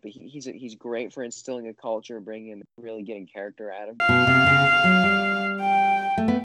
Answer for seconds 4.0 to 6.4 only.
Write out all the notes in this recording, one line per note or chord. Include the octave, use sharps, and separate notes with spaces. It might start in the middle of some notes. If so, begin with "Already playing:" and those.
Already playing: F5
B2
C3
C#3
F#3
G3
G5
A3
B3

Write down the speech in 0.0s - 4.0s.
But he, he's he's great for instilling a culture, bringing really getting character out of